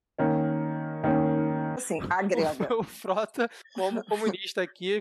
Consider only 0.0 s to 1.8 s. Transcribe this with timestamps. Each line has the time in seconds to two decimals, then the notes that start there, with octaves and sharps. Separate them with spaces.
0.18 D#3 A#3 C#4
1.04 D#3 A#3 C#4